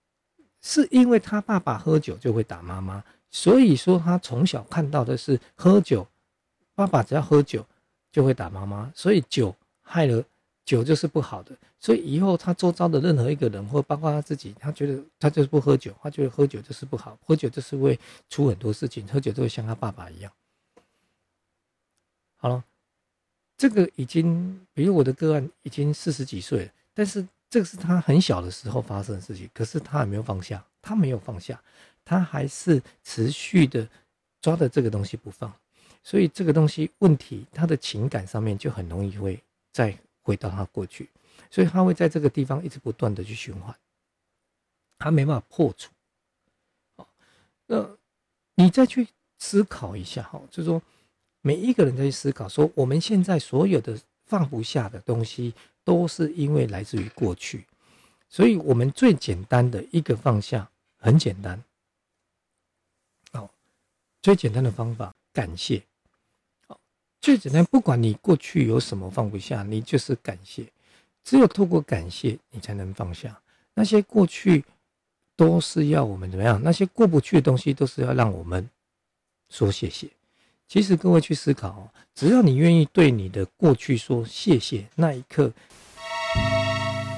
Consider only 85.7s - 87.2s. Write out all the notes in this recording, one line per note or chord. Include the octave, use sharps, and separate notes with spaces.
E5 A#5 C#6
G#2 C3